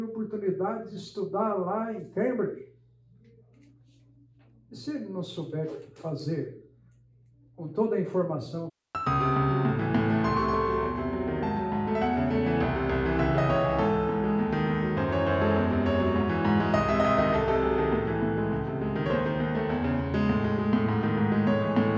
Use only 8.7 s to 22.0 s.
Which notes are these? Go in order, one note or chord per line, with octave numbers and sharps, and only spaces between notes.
E6
C#2 D#6
C3
C#2
F#3
A2
E3
A2
A3
C2 C6
C3 C#6
A3 C6
F#3
E2
C3
F#3
D#3
G#2 A5
F#3
G#2
A3
E5
E2 F#5
C#3
A3
E3
C2
C3
C2
E3
C#2 E5
C#3 D#5
C#2 C#5
E3
G#2 A4
E3
G#2
G#3
D#2
D#3
D#2
F#3
F#2 C5
E3 C#5
F#2 C5
G#3 A4
E2
C3
E2 C#5
F#3
G#2
E3
G#2
G#3
C2 D#5
C3 E5
D#5
C2 E5
D#3 D#5
C2 A4
C3 A4
F#3 G#4
D#3 A4
A2
E3
A2
G#3
C#2
C3
G#3
D#3
C#5
D#2 C5
D#3
D#2
A3
E2
C#3
E2
G#3
A2
G#3
G#3
A2
G#2
D#3
G#2
G#3
A2 C#5
E3
A2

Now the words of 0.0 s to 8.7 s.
oportunidade de estudar lá em Cambridge? E se ele não souber fazer com toda a informação